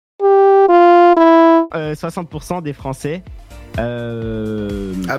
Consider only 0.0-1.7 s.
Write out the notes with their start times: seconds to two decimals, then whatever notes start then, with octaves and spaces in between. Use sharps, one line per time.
0.22 G4
0.69 F4
1.17 E4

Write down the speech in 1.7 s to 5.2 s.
euh, 60% des Français euh... Ah